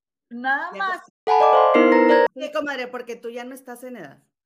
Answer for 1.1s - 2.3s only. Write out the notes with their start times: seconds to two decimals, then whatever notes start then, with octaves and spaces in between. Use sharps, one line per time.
1.27 A4 F#5 G#5 A5 B5
1.40 D5 D#5 D6
1.53 C5 F5 C6
1.74 B3 D#4 E4 A#4 C5 C7
1.92 B4 A#5 A#6
2.09 A#4 C5 D5 A#5 G#6 A#6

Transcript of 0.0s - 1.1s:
nada más.